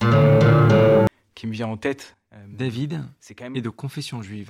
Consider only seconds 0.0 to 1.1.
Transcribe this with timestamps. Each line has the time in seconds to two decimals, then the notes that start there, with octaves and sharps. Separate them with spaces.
0.01 A#2
0.12 A2 D3
0.40 A#2 D3
0.69 A2 G3